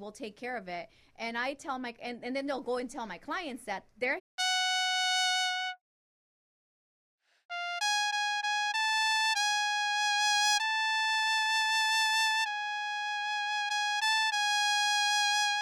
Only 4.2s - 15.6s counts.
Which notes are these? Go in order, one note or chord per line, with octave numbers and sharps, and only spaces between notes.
F#5
F5
G#5
G#5
G#5
A5
G#5
A5
G#5
G#5
A5
G#5